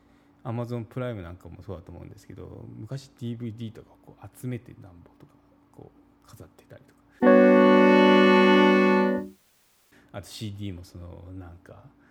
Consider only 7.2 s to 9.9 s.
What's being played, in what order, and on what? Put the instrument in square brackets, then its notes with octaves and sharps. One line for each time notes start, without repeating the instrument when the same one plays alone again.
[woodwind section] G3 D4 F#4 [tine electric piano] B3 B4 C#5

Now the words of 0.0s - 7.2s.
アマゾンプライムなんかもそうだと思うんですけど昔 DVD とかこう集めてなんぼとか こう飾ってたりとか。